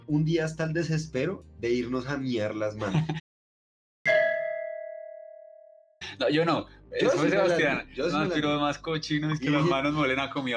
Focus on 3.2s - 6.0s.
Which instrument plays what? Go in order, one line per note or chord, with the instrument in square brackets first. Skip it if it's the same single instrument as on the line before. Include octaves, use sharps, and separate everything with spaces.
[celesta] D#5 E5 G#6 B6 C7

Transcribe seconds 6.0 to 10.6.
No, yo no. Yo Eso la- Sebastián. yo no, me la- más cochino es que Y las manos me huelen a comida.